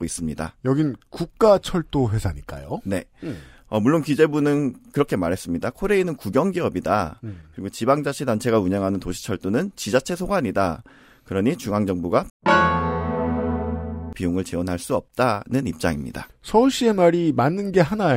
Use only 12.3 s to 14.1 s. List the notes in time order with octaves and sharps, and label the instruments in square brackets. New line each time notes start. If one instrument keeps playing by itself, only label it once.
[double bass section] E2 A3 B3 [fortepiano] F3 C#5 F#6